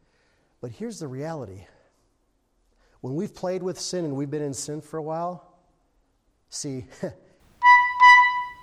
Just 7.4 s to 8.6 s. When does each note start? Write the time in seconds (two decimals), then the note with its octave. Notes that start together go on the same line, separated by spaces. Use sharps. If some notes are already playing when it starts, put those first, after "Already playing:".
7.64 B5
8.02 B5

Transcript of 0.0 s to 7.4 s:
But here's the reality when we've played with sin and we've been in sin for a while, see,